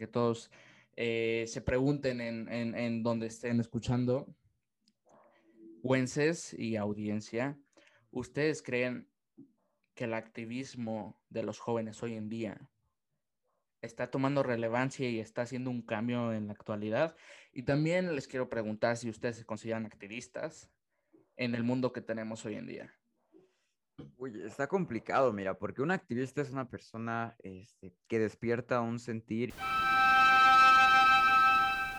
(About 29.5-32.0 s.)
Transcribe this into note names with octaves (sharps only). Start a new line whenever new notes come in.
G5 E6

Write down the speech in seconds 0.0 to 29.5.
que todos eh, se pregunten en, en, en donde estén escuchando, Güences y audiencia, ¿ustedes creen que el activismo de los jóvenes hoy en día está tomando relevancia y está haciendo un cambio en la actualidad? Y también les quiero preguntar si ustedes se consideran activistas en el mundo que tenemos hoy en día. Uy, está complicado, mira, porque un activista es una persona este, que despierta un sentir